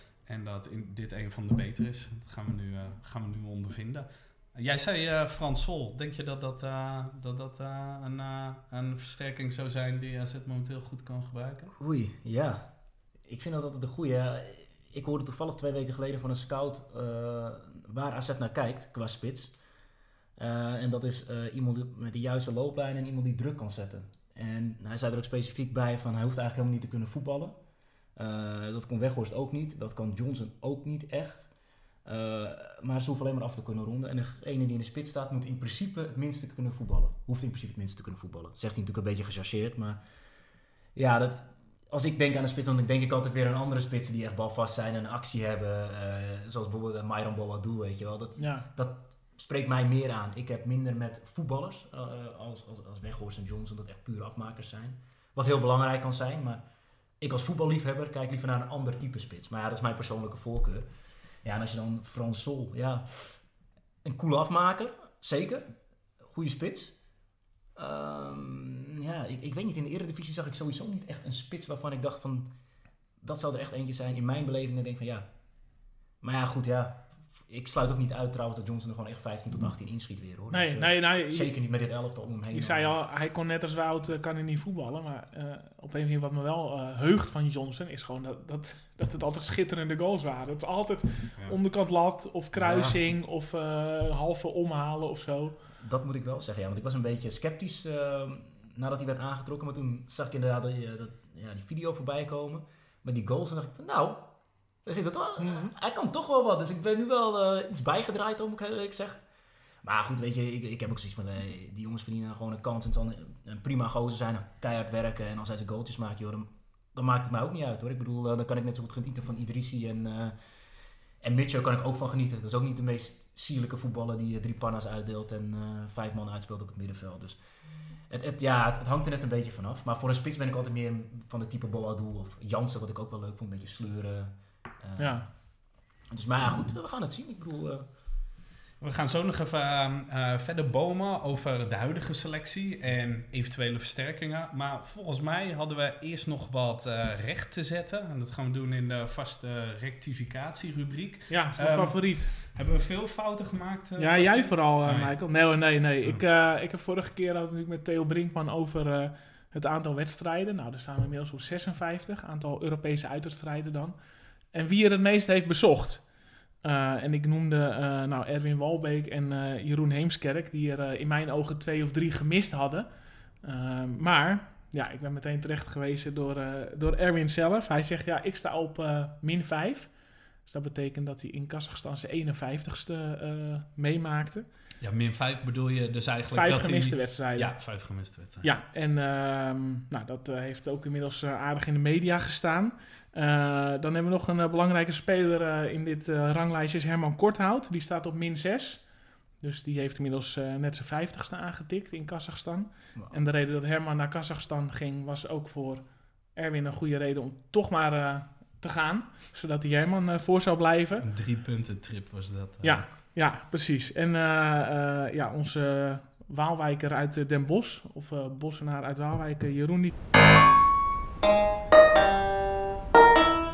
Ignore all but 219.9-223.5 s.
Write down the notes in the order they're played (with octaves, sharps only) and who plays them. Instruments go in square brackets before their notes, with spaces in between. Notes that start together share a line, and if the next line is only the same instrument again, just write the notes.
[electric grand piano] G#1
C#6
[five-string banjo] G#3
D#5
G3
A#4
E4